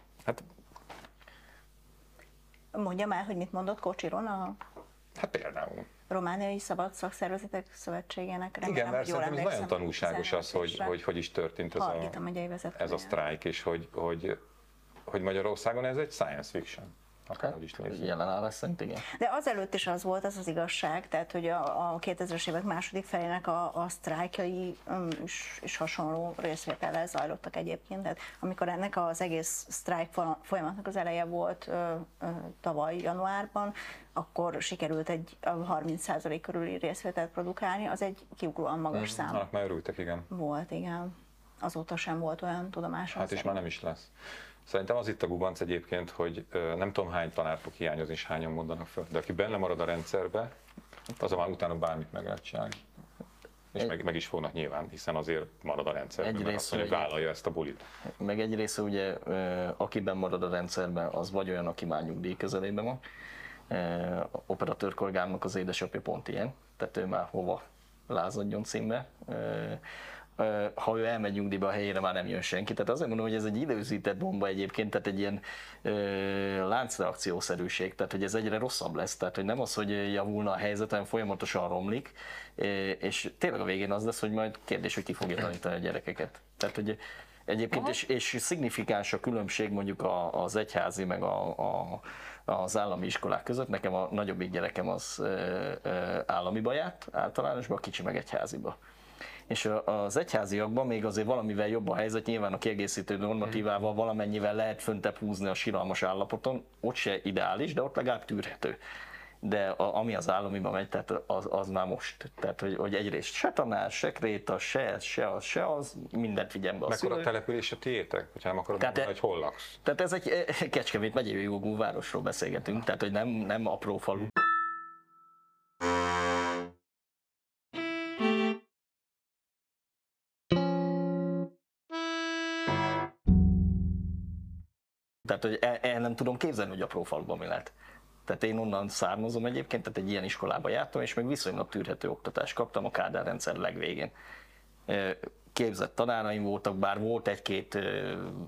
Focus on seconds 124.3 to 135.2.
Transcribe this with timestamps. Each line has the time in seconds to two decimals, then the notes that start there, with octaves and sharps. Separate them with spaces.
124.36 E6 A6
125.82 F2
127.74 E4
128.18 A3 A#3 G4
130.52 F3 C#4
131.92 E4
132.67 G1
133.27 D#1 G#1 E2 F#3